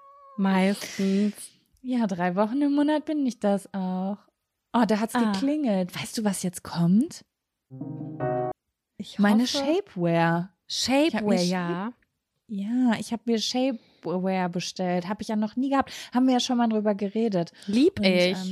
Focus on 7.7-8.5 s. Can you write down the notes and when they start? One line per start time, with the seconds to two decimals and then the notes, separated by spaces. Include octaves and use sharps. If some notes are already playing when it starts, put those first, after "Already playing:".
Already playing: C3
7.81 D#3
8.00 D#3
8.20 C3 D#4 F#4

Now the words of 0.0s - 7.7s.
Meistens. Ja, drei Wochen im Monat bin ich das auch. Oh, da hat's Ah. geklingelt. Weißt du, was jetzt kommt?